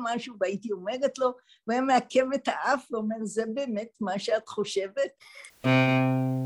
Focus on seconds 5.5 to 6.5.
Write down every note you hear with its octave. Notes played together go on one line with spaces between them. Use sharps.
C3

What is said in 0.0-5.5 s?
משהו, והייתי אומרת לו, הוא היה מעקם את האף ואומר, זה באמת מה שאת חושבת?